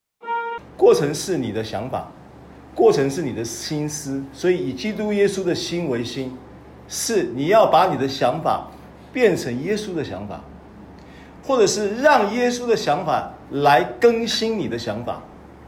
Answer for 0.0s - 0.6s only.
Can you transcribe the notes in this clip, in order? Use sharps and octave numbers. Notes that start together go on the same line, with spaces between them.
A#4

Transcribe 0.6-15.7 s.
过程是你的想法，过程是你的心思。所以以基督耶稣的心为心，是你要把你的想法变成耶稣的想法，或者是让耶稣的想法来更新你的想法，